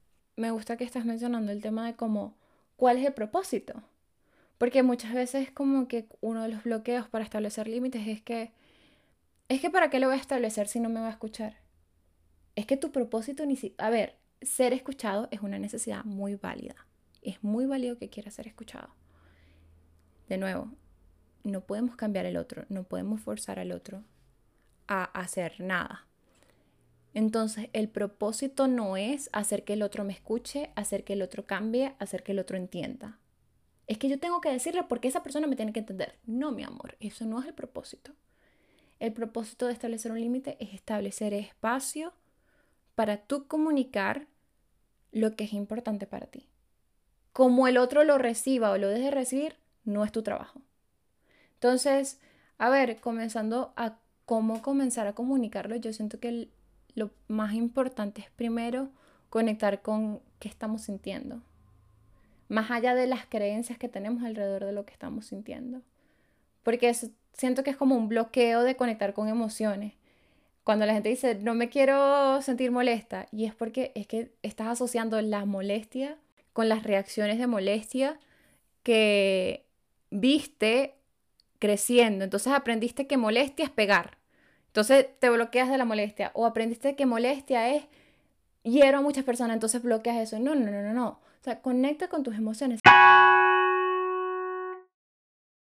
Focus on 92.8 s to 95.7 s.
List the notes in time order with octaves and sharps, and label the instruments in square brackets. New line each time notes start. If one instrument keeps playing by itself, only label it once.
[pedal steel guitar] F#4 G#5 B5 C#6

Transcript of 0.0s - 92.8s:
Me gusta que estás mencionando el tema de cómo ¿cuál es el propósito? Porque muchas veces como que uno de los bloqueos para establecer límites es que, es que ¿para qué lo voy a establecer si no me va a escuchar? Es que tu propósito ni si... A ver, ser escuchado es una necesidad muy válida. Es muy válido que quieras ser escuchado. De nuevo, no podemos cambiar el otro, no podemos forzar al otro a hacer nada. Entonces, el propósito no es hacer que el otro me escuche, hacer que el otro cambie, hacer que el otro entienda. Es que yo tengo que decirle porque esa persona me tiene que entender. No, mi amor, eso no es el propósito. El propósito de establecer un límite es establecer espacio para tú comunicar lo que es importante para ti. Como el otro lo reciba o lo deje de recibir, no es tu trabajo. Entonces, a ver, comenzando a cómo comenzar a comunicarlo, yo siento que lo más importante es primero conectar con qué estamos sintiendo, más allá de las creencias que tenemos alrededor de lo que estamos sintiendo. Porque siento que es como un bloqueo de conectar con emociones. Cuando la gente dice, no me quiero sentir molesta, y es porque es que estás asociando la molestia con las reacciones de molestia que viste creciendo. Entonces aprendiste que molestia es pegar. Entonces te bloqueas de la molestia. O aprendiste que molestia es hiero a muchas personas, entonces bloqueas eso. No, no, no, no, no. O sea, conecta con tus emociones.